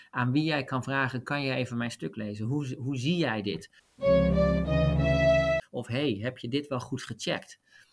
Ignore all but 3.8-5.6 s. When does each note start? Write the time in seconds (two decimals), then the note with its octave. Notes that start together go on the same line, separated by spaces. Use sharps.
4.03 C#2 C3 F3 C#5
4.35 D5
4.67 D2 C#3 E3 D#5
4.99 E5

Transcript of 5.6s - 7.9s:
Of hey, heb je dit wel goed gecheckt?